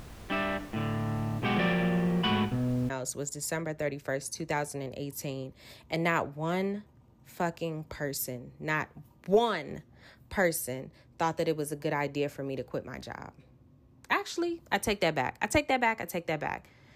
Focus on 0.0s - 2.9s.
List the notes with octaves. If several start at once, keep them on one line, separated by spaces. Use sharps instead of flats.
G3 D4 E5
A2 D3
B1 B2 G#3 G4 F#5
F3 F#3 A#3 G4 D5
G#2 A3 F#4 F#5 B5
B2